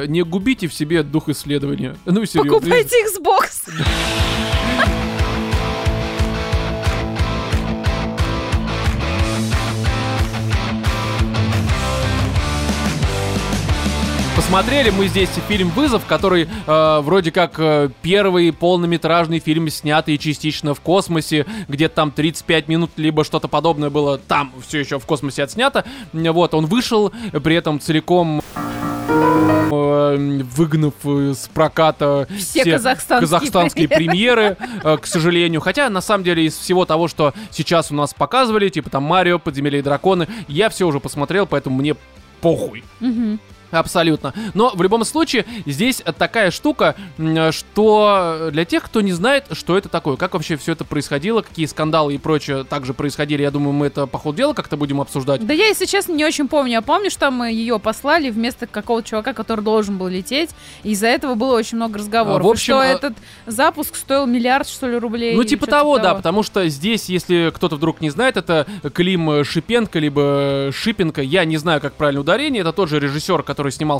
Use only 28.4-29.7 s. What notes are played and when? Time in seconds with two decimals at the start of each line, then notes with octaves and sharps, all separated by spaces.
28.56 A#1
28.82 A#1
29.08 D#3 A#4
29.22 B4
29.35 G#2
29.49 D#5